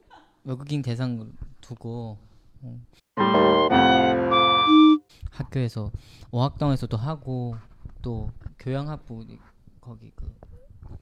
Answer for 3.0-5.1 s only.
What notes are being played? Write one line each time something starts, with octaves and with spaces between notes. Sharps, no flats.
A2 G3 C6
D#2
C2 F2 A2 F3 F#5
D6
D#4